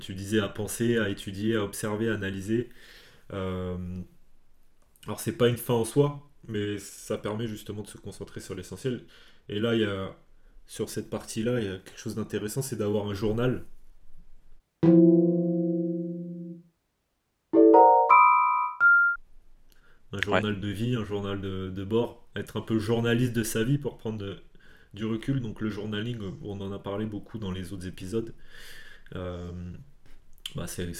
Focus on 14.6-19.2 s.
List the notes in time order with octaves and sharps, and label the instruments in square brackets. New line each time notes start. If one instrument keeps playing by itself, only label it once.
[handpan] E3 F3
[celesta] E4 G4 A4 D5
A#4 C5 D5 F#5 A#5
B5 C6 D#6 E6 D7
F6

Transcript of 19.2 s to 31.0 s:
Un journal de vie, un journal de, de, bord. Être un peu journaliste de sa vie pour prendre de, du recul. Donc le journaling, on en a parlé beaucoup dans les autres épisodes. Euh, bah, c'est